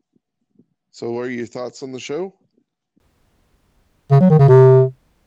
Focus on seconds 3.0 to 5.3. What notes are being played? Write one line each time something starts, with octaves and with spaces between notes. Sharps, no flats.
C#3
F#3
D#3
C#3
C3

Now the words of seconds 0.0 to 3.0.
So, what are your thoughts on the show?